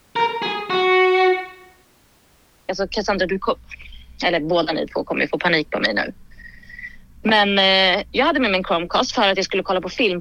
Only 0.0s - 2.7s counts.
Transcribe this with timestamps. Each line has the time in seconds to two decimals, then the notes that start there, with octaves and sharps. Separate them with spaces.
0.16 A#4
0.42 G#4
0.70 F#4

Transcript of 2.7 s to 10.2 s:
Alltså Cassandra, du kom, eller båda ni två kommer ju få panik på mig nu. Men eh, jag hade med mig en Chromecast för att jag skulle kolla på film